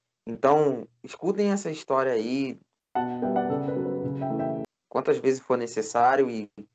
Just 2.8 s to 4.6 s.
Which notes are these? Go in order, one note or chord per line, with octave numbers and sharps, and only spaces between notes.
B2 F#5 A5
G3 B3 E5 G5
D5 F#5
C#3 A4
B4
F#3 B3
B4
C#3
E5 G5
E3 A3
E5 G5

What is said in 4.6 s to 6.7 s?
quantas vezes for necessário e